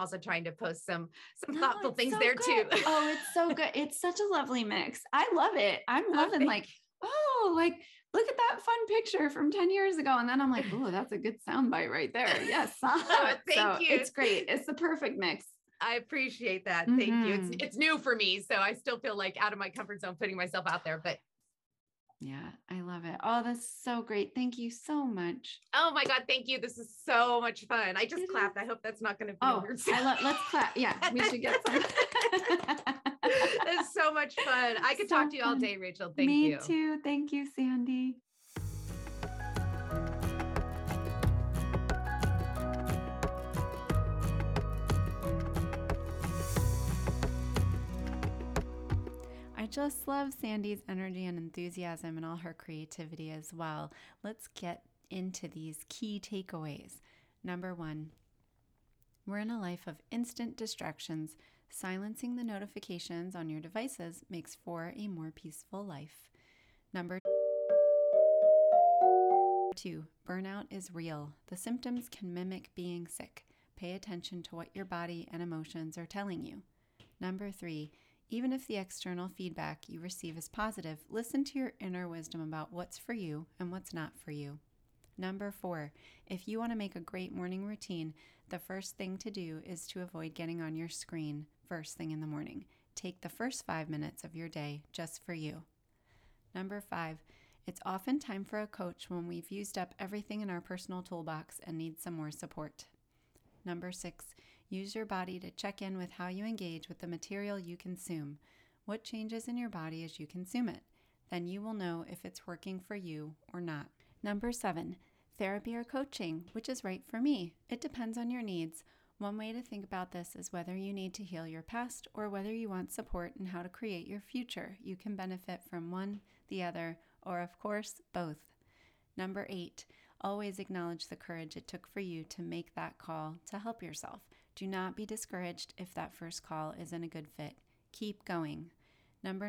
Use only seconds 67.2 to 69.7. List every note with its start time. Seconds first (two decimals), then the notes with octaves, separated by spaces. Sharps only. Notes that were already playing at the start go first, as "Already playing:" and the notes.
67.25 G4 A#4 C#5 D5
67.70 D5
68.13 G4 A#4 C#5 D#5
68.42 D#5
68.72 F5
69.01 F#4 A#4 D5 F#5
69.30 G5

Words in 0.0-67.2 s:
also trying to post some some thoughtful things so there good. too. oh, it's so good. It's such a lovely mix. I love it. I'm loving okay. like oh, like look at that fun picture from 10 years ago. And then I'm like, oh, that's a good soundbite right there. Yes. oh, thank so you. It's great. It's the perfect mix. I appreciate that. Thank mm-hmm. you. It's mm-hmm. it's new for me. So I still feel like out of my comfort zone putting myself out there, but yeah, I love it. Oh, that's so great. Thank you so much. Oh my God. Thank you. This is so much fun. I just it clapped. Is. I hope that's not going to be oh, I lo- let's clap. Yeah, we should get some. it's so much fun. I could so talk to you all day, Rachel. Thank Me you. Me too. Thank you, Sandy. Just love Sandy's energy and enthusiasm and all her creativity as well. Let's get into these key takeaways. Number one, we're in a life of instant distractions, Silencing the notifications on your devices makes for a more peaceful life. Number